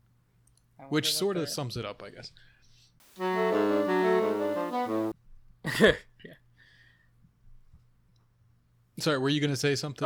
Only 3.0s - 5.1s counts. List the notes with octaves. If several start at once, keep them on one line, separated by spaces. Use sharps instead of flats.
F#3
A3
G#2
D4
F#3
A3
G#2
D4
F3
B3
A2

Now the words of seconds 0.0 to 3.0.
Which sort of the- sums it up, I guess.